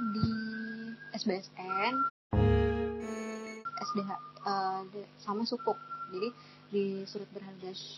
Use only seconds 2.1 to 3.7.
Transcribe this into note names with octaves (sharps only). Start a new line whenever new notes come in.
D2 G#2 A#3 G#4
A3 C#7